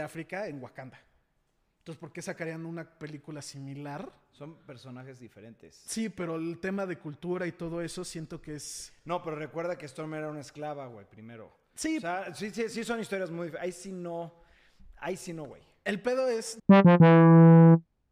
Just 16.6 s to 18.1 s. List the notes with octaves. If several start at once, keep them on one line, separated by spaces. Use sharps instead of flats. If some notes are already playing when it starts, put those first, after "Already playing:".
G3
F3
E3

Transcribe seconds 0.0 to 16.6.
África en Wakanda. Entonces, ¿por qué sacarían una película similar? Son personajes diferentes. Sí, pero el tema de cultura y todo eso siento que es... No, pero recuerda que Storm era una esclava, güey, primero. Sí, O sea, sí, sí, sí son historias muy... Ahí sí no... Ahí sí no, güey. El pedo es